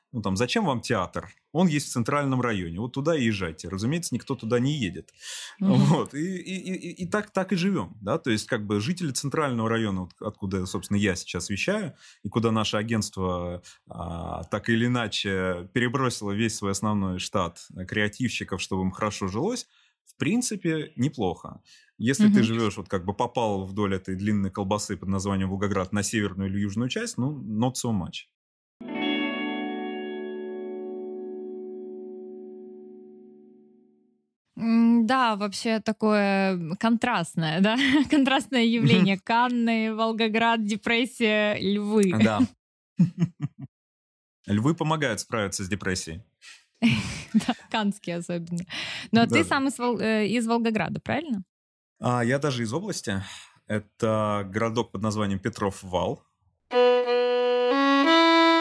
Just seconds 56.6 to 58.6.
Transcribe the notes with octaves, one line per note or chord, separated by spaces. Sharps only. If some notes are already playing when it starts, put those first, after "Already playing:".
B3
B3
C#4
E4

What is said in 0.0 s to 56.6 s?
ну там, зачем вам театр? Он есть в центральном районе, вот туда и езжайте. Разумеется, никто туда не едет. Мгм. Вот, и, и, и, и так, так и живем, да, то есть как бы жители центрального района, вот откуда, собственно, я сейчас вещаю, и куда наше агентство а, так или иначе перебросило весь свой основной штат креативщиков, чтобы им хорошо жилось, в принципе, неплохо. Если ты Мгм. живешь, вот как бы попал вдоль этой длинной колбасы под названием Волгоград на северную или южную часть, ну, not so much. Да, вообще такое контрастное, да, контрастное явление. Канны, Волгоград, депрессия, львы. Да. Львы помогают справиться с депрессией. Да, Канские особенно. Но Да, ты да. сам из, э, из Волгограда, правильно? А, я даже из области. Это городок под названием Петров Вал.